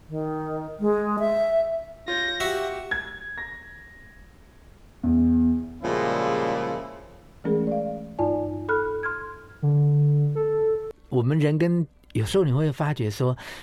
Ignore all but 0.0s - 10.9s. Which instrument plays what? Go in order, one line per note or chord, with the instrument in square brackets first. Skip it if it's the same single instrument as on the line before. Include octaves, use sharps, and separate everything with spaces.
[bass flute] D#3
G#3
E5
[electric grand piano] F4 C#5 [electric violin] G6 A#6
[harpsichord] F#4 E5 [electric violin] G4
[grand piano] G#6
A#6
E2
[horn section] A#2 C#3 F3 G3 G#3 E4
[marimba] E3 G#3 A3 C#4 G#4 A#4
D5 F5
G2 D#4 F4 D5 G#5 A5
A4 B5 F6 F#6
C6 F6 G#6
[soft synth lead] D3
A4